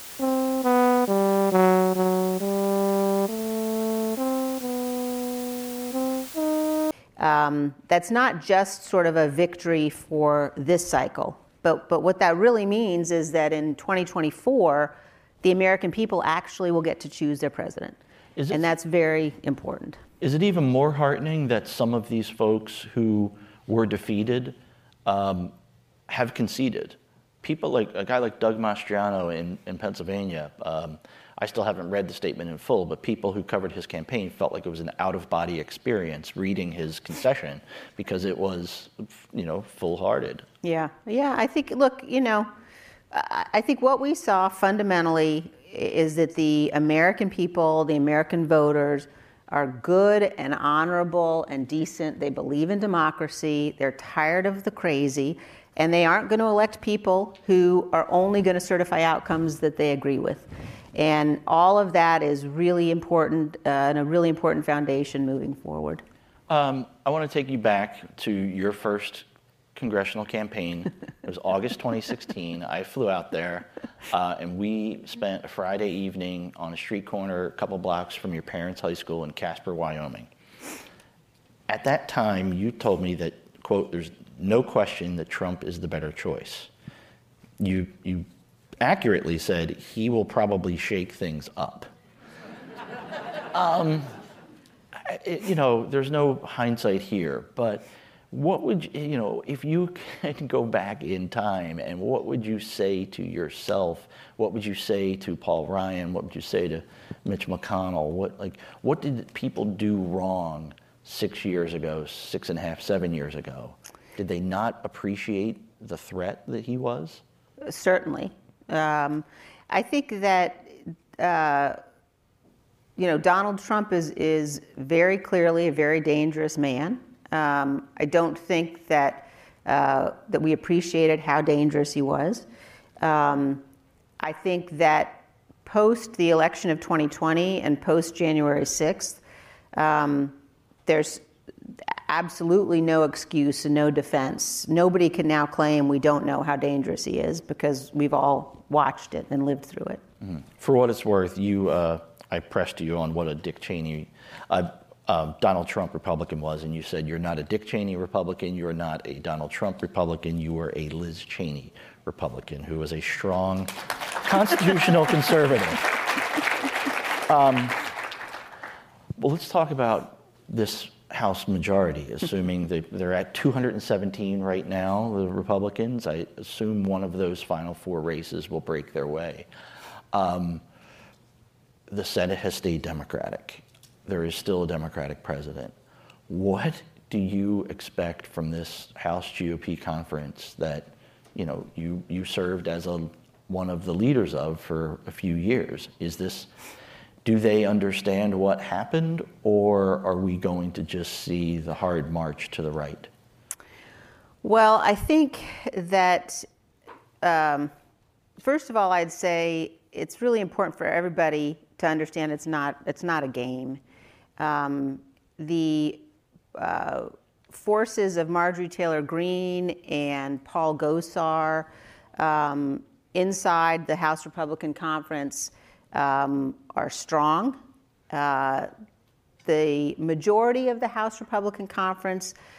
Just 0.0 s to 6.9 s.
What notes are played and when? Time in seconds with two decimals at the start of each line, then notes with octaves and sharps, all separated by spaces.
0.20 C4
0.64 B3
1.08 G3
1.52 F#3
1.96 F#3
2.40 G3
3.29 A3
4.17 C4
4.61 B3
5.93 C4
6.36 D#4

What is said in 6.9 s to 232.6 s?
Um, that's not just sort of a victory for this cycle, but, but what that really means is that in 2024, the American people actually will get to choose their president. It, and that's very important. Is it even more heartening that some of these folks who were defeated um, have conceded? People like a guy like Doug Mastriano in, in Pennsylvania. Um, I still haven't read the statement in full, but people who covered his campaign felt like it was an out of body experience reading his concession because it was, you know, full hearted. Yeah, yeah. I think, look, you know, I think what we saw fundamentally is that the American people, the American voters, are good and honorable and decent. They believe in democracy. They're tired of the crazy. And they aren't going to elect people who are only going to certify outcomes that they agree with. And all of that is really important uh, and a really important foundation moving forward. Um, I want to take you back to your first congressional campaign. it was August 2016. I flew out there, uh, and we spent a Friday evening on a street corner a couple blocks from your parents' high school in Casper, Wyoming. At that time, you told me that, quote, there's no question that Trump is the better choice. You, you accurately said he will probably shake things up. um, it, you know, there's no hindsight here, but what would you, you know, if you can go back in time and what would you say to yourself? What would you say to Paul Ryan? What would you say to Mitch McConnell? What, like, what did people do wrong six years ago, six and a half, seven years ago? Did they not appreciate the threat that he was? Certainly. Um, I think that uh, you know Donald Trump is is very clearly a very dangerous man. Um, I don't think that uh, that we appreciated how dangerous he was. Um, I think that post the election of 2020 and post January 6th, um, there's absolutely no excuse and no defense. Nobody can now claim we don't know how dangerous he is because we've all watched it and lived through it. Mm-hmm. For what it's worth, you, uh, I pressed you on what a Dick Cheney. Uh, um, Donald Trump Republican was, and you said you're not a Dick Cheney Republican, you're not a Donald Trump Republican, you are a Liz Cheney Republican who is a strong constitutional conservative. Um, well, let's talk about this House majority, assuming that they're at 217 right now, the Republicans. I assume one of those final four races will break their way. Um, the Senate has stayed Democratic there is still a Democratic president. What do you expect from this House GOP conference that you know you you served as a one of the leaders of for a few years? Is this do they understand what happened, or are we going to just see the hard march to the right? Well, I think that um, first of all, I'd say it's really important for everybody to understand it's not it's not a game. Um, the uh, forces of Marjorie Taylor Greene and Paul Gosar um, inside the House Republican Conference um, are strong. Uh, the majority of the House Republican Conference